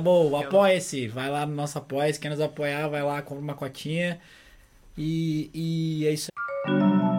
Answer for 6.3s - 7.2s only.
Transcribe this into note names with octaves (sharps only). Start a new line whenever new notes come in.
D6 F6
C#5
D3 G3 B3 D4 F#4
C3 F#3 E5 A#5 E6
A5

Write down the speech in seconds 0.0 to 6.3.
bom. Apoia-se. Vai lá no nosso Apoia-se. Quer nos apoiar, vai lá, compra uma cotinha. E, e é isso